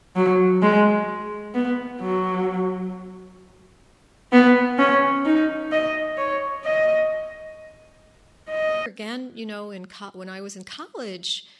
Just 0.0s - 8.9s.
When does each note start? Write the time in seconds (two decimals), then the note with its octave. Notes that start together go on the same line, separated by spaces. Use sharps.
0.16 F#3
0.62 G#3
1.55 B3
2.01 F#3
4.32 B3
4.79 C#4
5.25 D#4
5.72 D#5
6.18 C#5
6.65 D#5
8.50 D#5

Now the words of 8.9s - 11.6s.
again, you know, in co- when I was in college